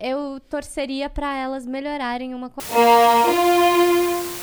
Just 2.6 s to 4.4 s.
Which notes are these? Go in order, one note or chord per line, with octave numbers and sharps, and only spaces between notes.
A#3
F4